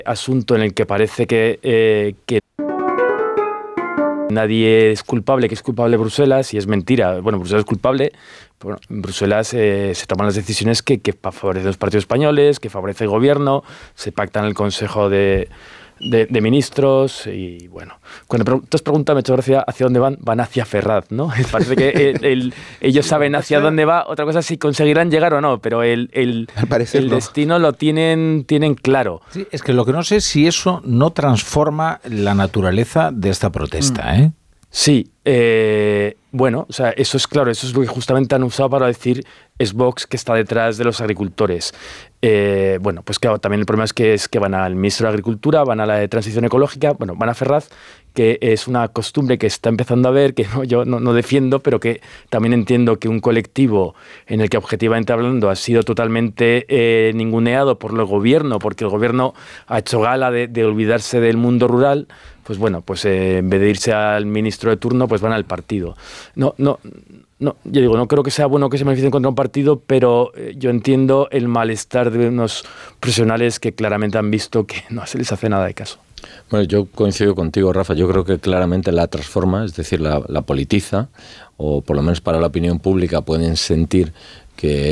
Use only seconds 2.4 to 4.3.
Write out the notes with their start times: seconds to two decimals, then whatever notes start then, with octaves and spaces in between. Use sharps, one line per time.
2.59 D4
2.69 F#4
2.79 F#4
2.88 F4
2.98 B4
3.09 G#4
3.18 A4
3.37 G#4
3.77 F4
3.97 D4